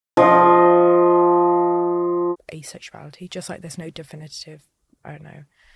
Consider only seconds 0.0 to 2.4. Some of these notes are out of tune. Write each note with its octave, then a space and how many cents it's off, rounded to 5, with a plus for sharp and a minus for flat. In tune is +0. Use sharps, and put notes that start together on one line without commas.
F3 +0 D#5 +5